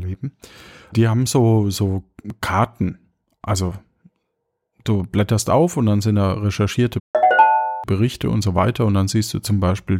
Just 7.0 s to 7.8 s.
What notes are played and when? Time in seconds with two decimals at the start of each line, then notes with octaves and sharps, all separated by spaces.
7.15 D#5
7.23 F#5
7.31 C5
7.39 A5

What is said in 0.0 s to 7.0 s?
Leben. Die haben so, so Karten. Also du blätterst auf und dann sind da recherchierte